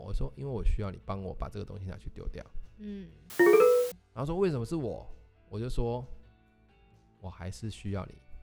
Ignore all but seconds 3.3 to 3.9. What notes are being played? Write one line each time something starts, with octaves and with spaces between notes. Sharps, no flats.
F4
G#4
A4
B4